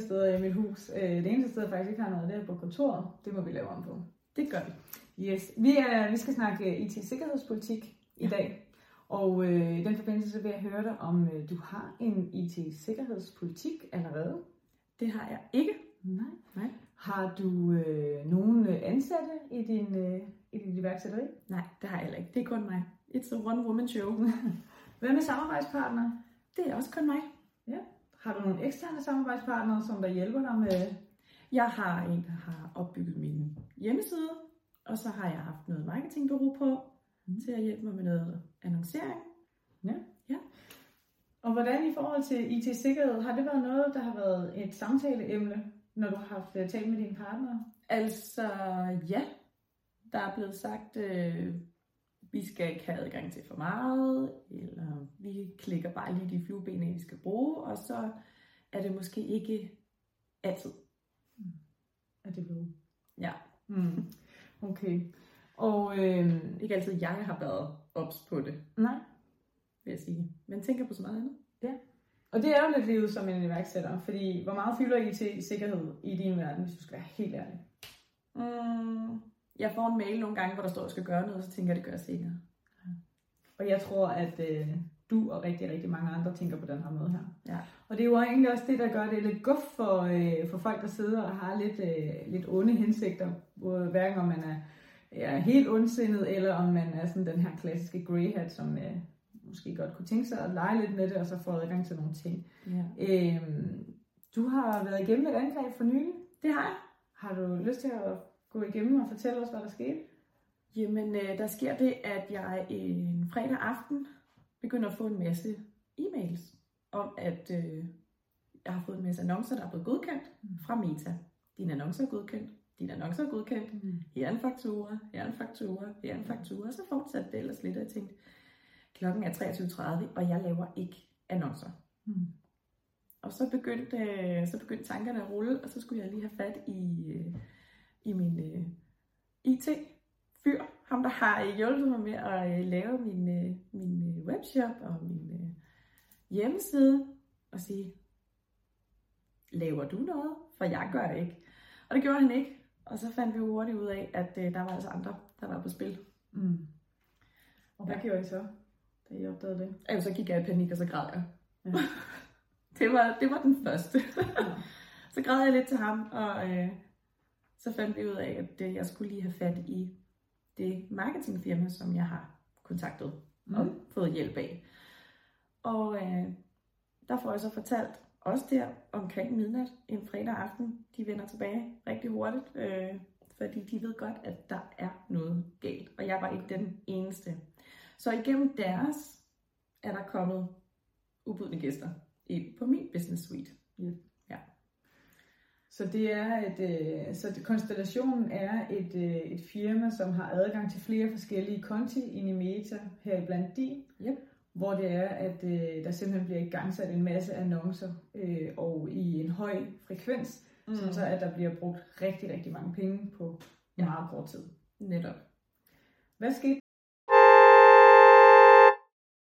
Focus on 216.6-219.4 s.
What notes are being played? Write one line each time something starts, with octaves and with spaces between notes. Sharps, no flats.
G#4 A#4 C5 A5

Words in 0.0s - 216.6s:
steder i mit hus. Øh, Det eneste sted, jeg faktisk ikke har noget, det er på kontoret. Det må vi lave om på. Det gør vi. Yes. Vi, er, vi skal snakke IT-sikkerhedspolitik i dag. Og øh, i den forbindelse så vil jeg høre dig, om øh, du har en IT-sikkerhedspolitik allerede? Det har jeg ikke. Nej. Nej. Har du øh, nogen øh, ansatte i din, øh, i dit iværksætteri? Nej, det har jeg heller ikke. Det er kun mig. It's a one-woman show. Hvad med samarbejdspartnere? Det er også kun mig. Ja. Har du nogle eksterne samarbejdspartnere, som der hjælper dig med Jeg har en, der har opbygget min hjemmeside, og så har jeg haft noget marketingbureau på, mm. til at hjælpe mig med noget annoncering. Ja. Ja. Og hvordan i forhold til IT-sikkerhed, har det været noget, der har været et samtaleemne, når du har haft øh, talt med dine partnere? Altså, ja. Der er blevet sagt, øh, vi skal ikke have adgang til for meget, eller vi klikker bare lige de flueben, vi skal bruge, og så er det måske ikke altid. Er det blevet? Ja, Mm. Okay. Og øh, ikke altid jeg har været ops på det, nej. vil jeg sige. Men tænker på så meget andet. Ja. Og det er jo lidt livet som en iværksætter, fordi hvor meget fylder IT-sikkerhed i din verden, hvis du skal være helt ærlig? Mm, jeg får en mail nogle gange, hvor der står, at jeg skal gøre noget, og så tænker jeg, det gør jeg senere. Og jeg tror, at øh, du og rigtig, rigtig mange andre tænker på den her måde her. Ja. Og det er jo egentlig også det, der gør det lidt guf for, øh, for folk, der sidder og har lidt, øh, lidt onde hensigter. Både hverken om man er, er helt ondsindet, eller om man er sådan den her klassiske grey hat, som øh, måske godt kunne tænke sig at lege lidt med det, og så få adgang til nogle ting. ja. Øh, du har været igennem et angreb for nylig. Det har jeg. Har du lyst til at gå igennem og fortælle os, hvad der skete? Jamen, øh, der sker det, at jeg en fredag aften begynder at få en masse e-mails om, at øh, jeg har fået en masse annoncer, der er blevet godkendt fra Meta. Dine annoncer er godkendt. Dine annoncer er godkendt. Mm. Her er en faktura, her er en faktura, her er en faktura. Og så fortsatte det ellers lidt, og jeg tænkte, klokken er 23.30, og jeg laver ikke annoncer. Mm. Og så begyndte, øh, så begyndte tankerne at rulle, og så skulle jeg lige have fat i, øh, i min øh, IT-fyr. Ham, der har hjulpet mig med at lave min, min øh, webshop og min øh, hjemmeside. Og sige, laver du noget? For jeg gør ikke. Og det gjorde han ikke. Og så fandt vi jo hurtigt ud af, at øh, der var altså andre, der var på spil. Mm. Og hvad Ja. gjorde I så, da I opdagede det? Og så gik jeg i panik, og så græd jeg. Ja. det, var, det var den første. Ja. så græd jeg lidt til ham, og øh, så fandt vi ud af, at øh, jeg skulle lige have fat i det marketingfirma, som jeg har kontaktet og Mm. fået hjælp af. Og øh, der får jeg så fortalt, også der omkring midnat en fredag aften, de vender tilbage rigtig hurtigt, øh, fordi de ved godt, at der er noget galt, og jeg var ikke den eneste. Så igennem deres er der kommet ubudne gæster ind på min business suite. Ja. Så det er et, øh, så det, konstellationen er et, øh, et firma, som har adgang til flere forskellige konti i Meta, heriblandt din, Yep. hvor det er, at øh, der simpelthen bliver igangsat en masse annoncer, øh, og i en høj frekvens, mm. sådan så at der bliver brugt rigtig, rigtig mange penge på Ja. meget kort tid. Netop. Hvad skete